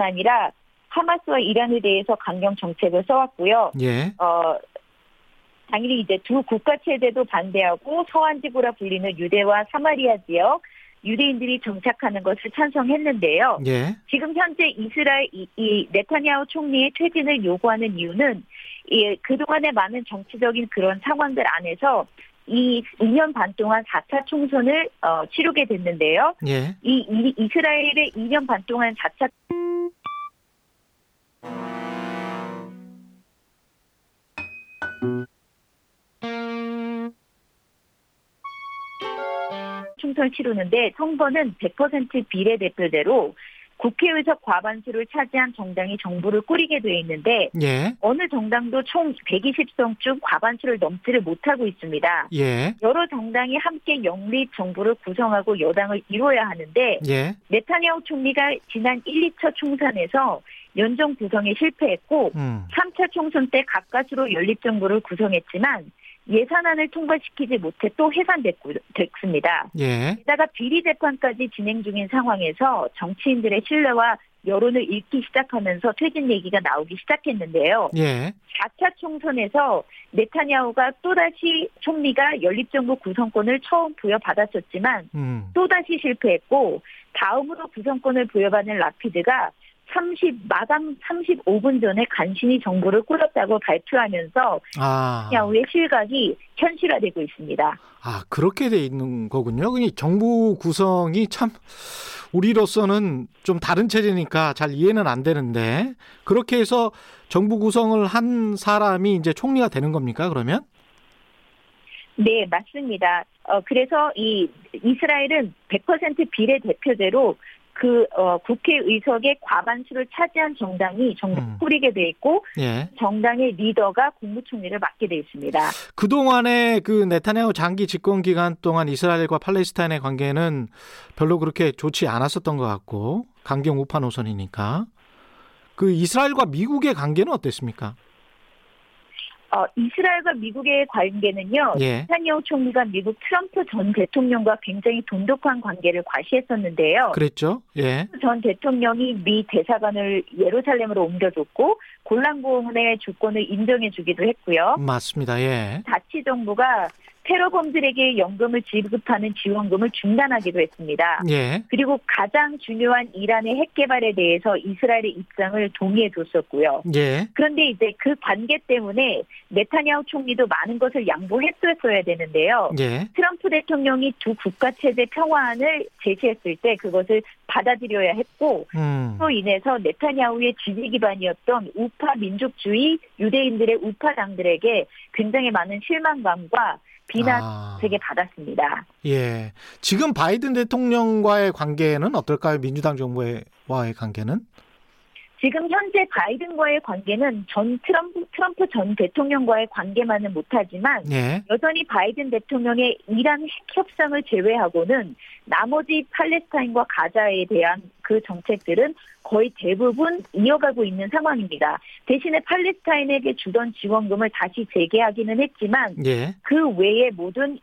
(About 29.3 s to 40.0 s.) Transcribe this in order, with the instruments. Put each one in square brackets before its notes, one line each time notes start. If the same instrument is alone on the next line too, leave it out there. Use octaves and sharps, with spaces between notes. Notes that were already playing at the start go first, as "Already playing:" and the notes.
[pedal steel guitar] F4
D6
[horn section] A#2 E3 [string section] F#3 B3
[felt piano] D#7
F#6
B2
[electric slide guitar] A#3
[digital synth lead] C#6
[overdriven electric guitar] C4 [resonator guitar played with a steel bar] G4 A4
[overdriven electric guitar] C#5 [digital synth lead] F5
[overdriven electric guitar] G3 [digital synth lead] D5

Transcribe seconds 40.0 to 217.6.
총선을 치르는데 선거는 100% 비례대표대로 국회의석 과반수를 차지한 정당이 정부를 꾸리게 돼 있는데 예. 어느 정당도 총 120석 중 과반수를 넘지를 못하고 있습니다. 예. 여러 정당이 함께 영립 정부를 구성하고 여당을 이뤄야 하는데 예. 네타냐후 총리가 지난 1, 2차 총선에서 연정 구성에 실패했고 음. 3차 총선 때 가까스로 연립 정부를 구성했지만 예산안을 통과시키지 못해 또 해산됐습니다. 예. 게다가 비리 재판까지 진행 중인 상황에서 정치인들의 신뢰와 여론을 잃기 시작하면서 퇴진 얘기가 나오기 시작했는데요. 예. 4차 총선에서 네타냐후가 또다시 총리가 연립정부 구성권을 처음 부여받았었지만 음. 또다시 실패했고 다음으로 구성권을 부여받은 라피드가 30 마감 35분 전에 간신히 정부를 꾸렸다고 발표하면서 아. 야후의 실각이 현실화되고 있습니다. 아, 그렇게 돼 있는 거군요. 그 정부 구성이 참 우리로서는 좀 다른 체제니까 잘 이해는 안 되는데 그렇게 해서 정부 구성을 한 사람이 이제 총리가 되는 겁니까? 그러면? 네, 맞습니다. 어, 그래서 이 이스라엘은 100% 비례 대표제로 그 어, 국회의석의 과반수를 차지한 정당이 정당 음. 꾸리게 돼 있고 예. 정당의 리더가 국무총리를 맡게 돼 있습니다. 그 동안의 그 네타냐후 장기 집권 기간 동안 이스라엘과 팔레스타인의 관계는 별로 그렇게 좋지 않았었던 것 같고 강경 우파 노선이니까 그 이스라엘과 미국의 관계는 어땠습니까? 어, 이스라엘과 미국의 관계는요. 예. 네타냐후 총리가 미국 트럼프 전 대통령과 굉장히 돈독한 관계를 과시했었는데요. 그랬죠? 예. 전 대통령이 미 대사관을 예루살렘으로 옮겨줬고 골란공원의 주권을 인정해주기도 했고요. 맞습니다. 예. 자치 정부가 테러범들에게 연금을 지급하는 지원금을 중단하기도 했습니다. 예. 그리고 가장 중요한 이란의 핵 개발에 대해서 이스라엘의 입장을 동의해 줬었고요. 예. 그런데 이제 그 관계 때문에 네타냐후 총리도 많은 것을 양보했었어야 되는데요. 예. 트럼프 대통령이 두 국가 체제 평화안을 제시했을 때 그것을 받아들여야 했고 음. 또 인해서 네타냐후의 지지 기반이었던 우파 민족주의 유대인들의 우파당들에게 굉장히 많은 실망감과 비난 아. 되게 받았습니다. 예. 지금 바이든 대통령과의 관계는 어떨까요? 민주당 정부와의 관계는? 지금 현재 바이든과의 관계는 전 트럼프, 트럼프 전 대통령과의 관계만은 못하지만 예. 여전히 바이든 대통령의 이란 핵 협상을 제외하고는 나머지 팔레스타인과 가자에 대한 그 정책들은 거의 대부분 이어가고 있는 상황입니다. 대신에 팔레스타인에게 주던 지원금을 다시 재개하기는 했지만 예. 그 외에 모든